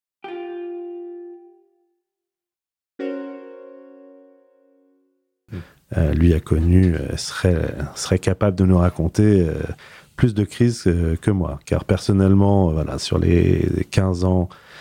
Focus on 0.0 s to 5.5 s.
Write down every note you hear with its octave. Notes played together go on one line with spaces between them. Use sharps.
F4 G4
C#4 F#4 A#4 C5 C#5